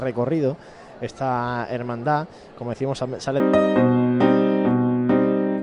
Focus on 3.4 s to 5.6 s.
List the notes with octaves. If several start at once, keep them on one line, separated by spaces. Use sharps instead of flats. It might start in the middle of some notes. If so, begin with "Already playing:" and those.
Already playing: G3 C4 D#4
D#5
B2 C5
G3 C4 D#4
B2
G3 C4 D#4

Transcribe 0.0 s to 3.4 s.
recorrido esta hermandad, como decimos, sale